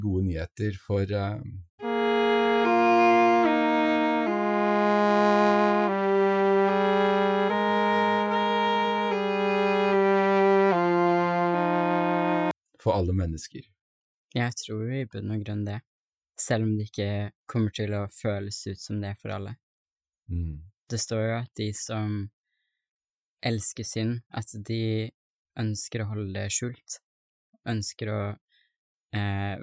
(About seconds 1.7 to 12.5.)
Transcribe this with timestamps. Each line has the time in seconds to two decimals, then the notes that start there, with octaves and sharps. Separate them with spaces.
1.84 A#3 G#4
2.65 F4
3.46 D#4
4.26 G#3 F4
5.07 F4
5.88 G3 G4
6.69 G#4
7.50 G#3 A#4
8.30 A#4
9.11 G3 G#4
9.92 G4
10.72 F3 F4
11.53 D#4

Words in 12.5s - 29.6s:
for alle mennesker? Jeg tror i bunn og grunn det, selv om det ikke kommer til å føles ut som det for alle. Mm. Det står jo at de som elsker synd, at de ønsker å holde det skjult, ønsker å eh,